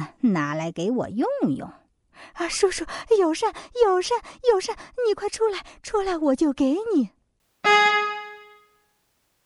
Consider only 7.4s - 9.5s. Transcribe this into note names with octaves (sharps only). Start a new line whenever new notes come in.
G#4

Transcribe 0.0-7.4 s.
拿来给我用用！啊，叔叔有扇，有扇，有扇！你快出来，出来，我就给你。